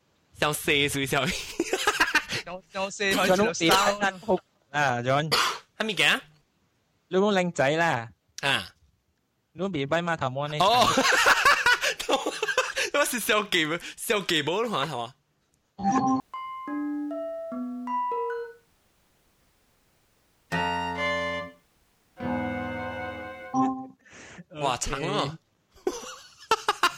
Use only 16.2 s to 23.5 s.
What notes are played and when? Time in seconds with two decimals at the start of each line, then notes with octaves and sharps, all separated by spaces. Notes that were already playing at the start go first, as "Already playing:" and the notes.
16.34 C6
16.68 D4
17.11 E5
17.52 B3
17.87 B5
18.12 A#4
18.30 F#6
20.52 F2 A#5
20.96 D5 C6
22.20 E2 G#2 B3 C5 F#5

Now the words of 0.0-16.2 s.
像四岁小英，有有四佢都变得好 啊，John，系咪嘅？你冇靓仔啦，啊，你冇变跛马头毛呢？哦，我是小技小技宝咯，系嘛？